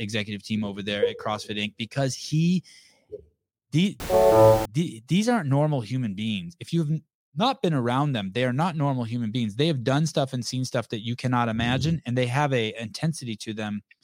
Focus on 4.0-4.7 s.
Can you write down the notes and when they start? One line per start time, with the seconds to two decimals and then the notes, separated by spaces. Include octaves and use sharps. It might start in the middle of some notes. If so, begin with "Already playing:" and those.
4.09 F#3 A3
4.32 A2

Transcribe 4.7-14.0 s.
the, these aren't normal human beings. If you've not been around them. They are not normal human beings. They have done stuff and seen stuff that you cannot imagine and they have a intensity to them